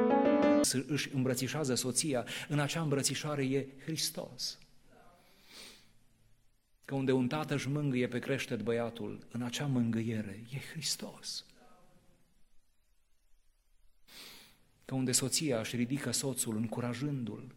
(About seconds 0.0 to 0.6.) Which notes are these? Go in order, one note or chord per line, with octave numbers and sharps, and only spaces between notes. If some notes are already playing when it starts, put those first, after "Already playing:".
Already playing: A3 B3
C#4
D4
D4